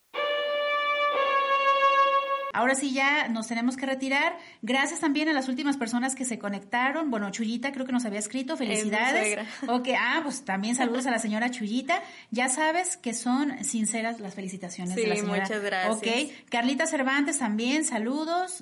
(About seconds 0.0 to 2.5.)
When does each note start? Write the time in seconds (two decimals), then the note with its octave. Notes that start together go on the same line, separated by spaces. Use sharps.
0.14 D5
1.13 C#5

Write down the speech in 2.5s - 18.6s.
ahora sí ya nos tenemos que retirar. Gracias también a las últimas personas que se conectaron. Bueno, Chuyita creo que nos había escrito. Felicidades. ok, ah, pues también saludos a la señora Chuyita. Ya sabes que son sinceras las felicitaciones sí, de la señora. muchas gracias. Ok, Carlita Cervantes también, saludos.